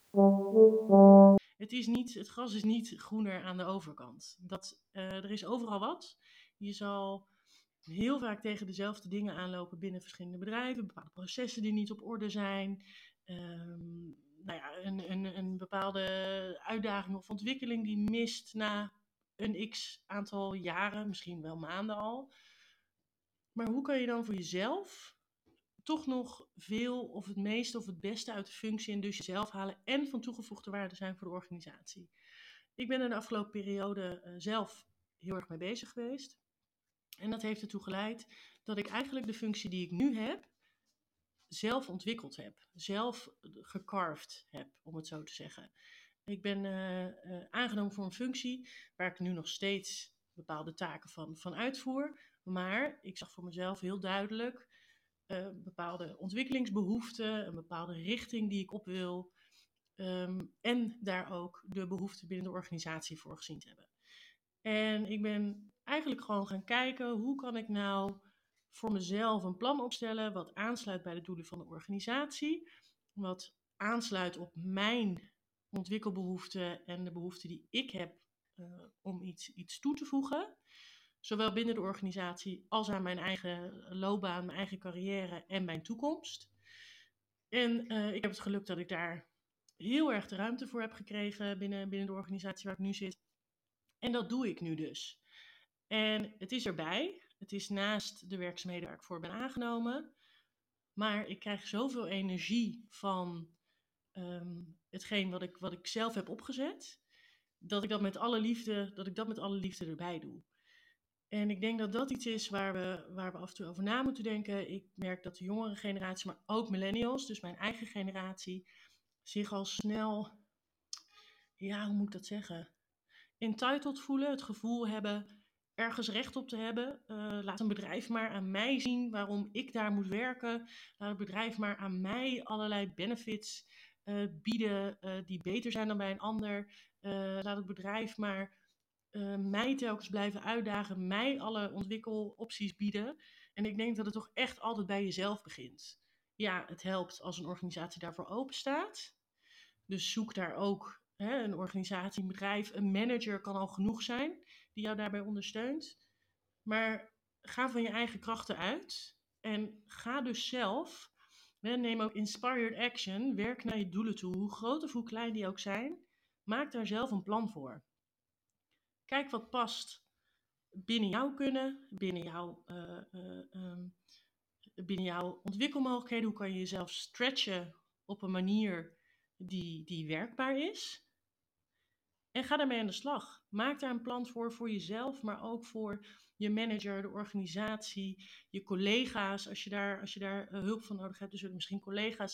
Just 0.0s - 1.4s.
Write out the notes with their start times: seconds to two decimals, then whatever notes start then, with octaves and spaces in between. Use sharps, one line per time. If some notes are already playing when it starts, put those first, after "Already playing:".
0.16 G3
0.54 A3
0.90 G3